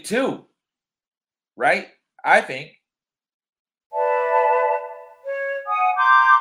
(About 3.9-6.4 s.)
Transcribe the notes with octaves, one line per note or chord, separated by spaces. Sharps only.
B4 D5 E5 A5
C#5
F#5 G#5 D#6
A#5 C6 D6 G6